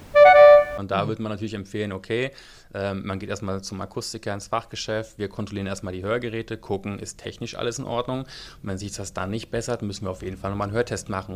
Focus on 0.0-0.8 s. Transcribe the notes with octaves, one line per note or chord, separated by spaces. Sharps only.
D5
F#5
D5